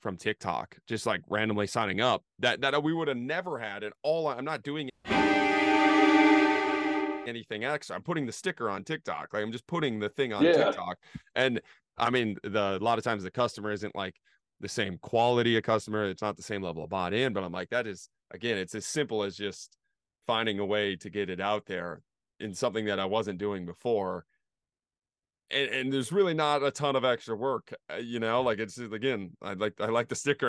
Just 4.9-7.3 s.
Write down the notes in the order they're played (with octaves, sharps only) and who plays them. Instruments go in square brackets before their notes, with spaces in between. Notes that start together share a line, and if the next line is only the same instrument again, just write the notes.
[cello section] D4 D#4 G4 G#4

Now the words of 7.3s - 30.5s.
anything extra. I'm putting the sticker on TikTok. Like I'm just putting the thing on yeah. TikTok. And I mean the a lot of times the customer isn't like the same quality of customer. It's not the same level of bought in, but I'm like that is again it's as simple as just finding a way to get it out there in something that I wasn't doing before and, and, there's really not a ton of extra work, uh, you know. Like it's again, I like I like the sticker